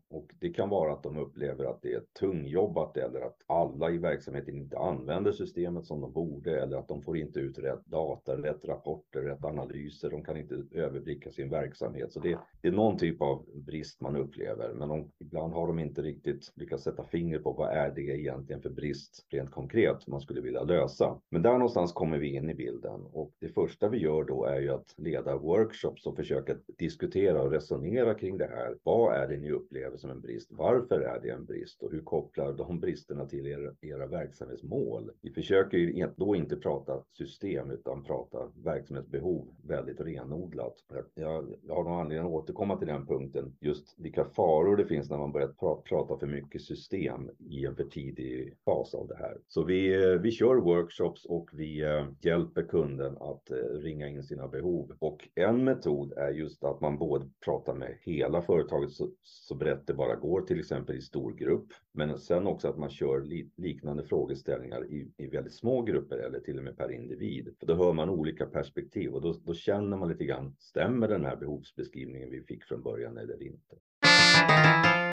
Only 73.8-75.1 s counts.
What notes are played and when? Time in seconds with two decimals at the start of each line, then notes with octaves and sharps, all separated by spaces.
74.04 F3 D4 F4
74.19 F3 F4
74.34 E3 E4
74.49 D#3 D#4
74.57 F4
74.64 E3 E4
74.83 F3 F4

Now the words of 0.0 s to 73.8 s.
Och det kan vara att de upplever att det är tungjobbat eller att alla i verksamheten inte använder systemet som de borde eller att de får inte ut rätt data, rätt rapporter, rätt analyser. De kan inte överblicka sin verksamhet. Så det, det är någon typ av brist man upplever. Men de, ibland har de inte riktigt lyckats sätta finger på vad är det egentligen för brist rent konkret man skulle vilja lösa. Men där någonstans kommer vi in i bilden och det första vi gör då är ju att leda workshops och försöka diskutera och resonera kring det här. Vad är det ni upplever som en brist? Varför är det en brist och hur kopplar de bristerna till era, era verksamhetsmål? Vi försöker ju då inte prata system utan prata verksamhetsbehov väldigt renodlat. Jag, jag har någon anledning att återkomma till den punkten, just vilka faror det finns när man börjar pra prata för mycket system i en för tidig fas av det här. Så vi, vi kör workshops och vi vi eh, hjälper kunden att eh, ringa in sina behov. Och en metod är just att man både pratar med hela företaget så, så brett det bara går, till exempel i stor grupp. Men sen också att man kör li, liknande frågeställningar i, i väldigt små grupper eller till och med per individ. För då hör man olika perspektiv och då, då känner man lite grann, stämmer den här behovsbeskrivningen vi fick från början eller inte?